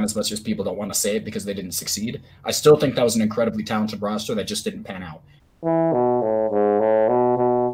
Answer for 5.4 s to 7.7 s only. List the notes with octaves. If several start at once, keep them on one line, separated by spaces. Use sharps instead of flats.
E3
B2
A2
G#2
A2
B2
B2